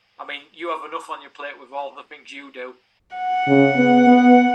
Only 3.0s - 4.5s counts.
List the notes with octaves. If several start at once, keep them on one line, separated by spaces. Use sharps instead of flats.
F#5
C#3
B3
B3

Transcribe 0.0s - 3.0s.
I mean, you have enough on your plate with all the things you do.